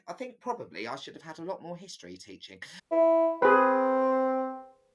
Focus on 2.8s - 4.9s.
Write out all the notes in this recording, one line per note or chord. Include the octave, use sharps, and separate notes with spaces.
E4
C4 G#4 B4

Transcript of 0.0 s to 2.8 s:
I think probably I should have had a lot more history teaching.